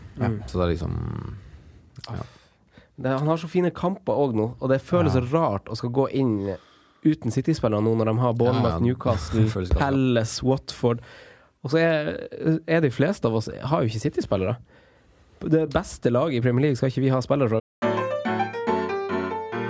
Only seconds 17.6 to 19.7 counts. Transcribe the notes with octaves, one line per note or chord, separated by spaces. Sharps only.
A2 F#3 A3 D5
C5
D5
A2 F#3 A3 F#5
G5
A#4
F#2 F#3 A3 A4
G4
F#2 F#3 A3
A4
A#2 G3